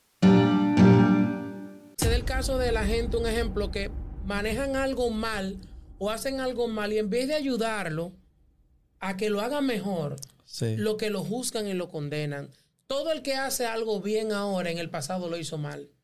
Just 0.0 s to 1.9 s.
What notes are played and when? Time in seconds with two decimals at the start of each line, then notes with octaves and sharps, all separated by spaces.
0.22 A#2 G3 D4
0.77 A#2 G3